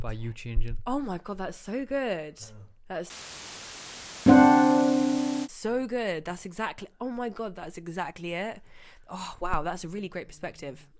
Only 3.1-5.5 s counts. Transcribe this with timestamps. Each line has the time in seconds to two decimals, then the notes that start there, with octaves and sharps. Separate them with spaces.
4.26 C4 D4 C5 F#5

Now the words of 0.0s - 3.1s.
by you changing. Oh my god, that's so good. That's